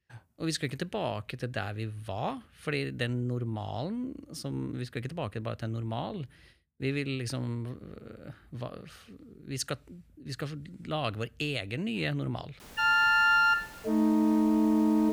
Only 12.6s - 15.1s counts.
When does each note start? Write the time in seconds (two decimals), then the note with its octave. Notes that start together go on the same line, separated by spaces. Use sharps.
12.78 A5 F6
13.86 A3 D#4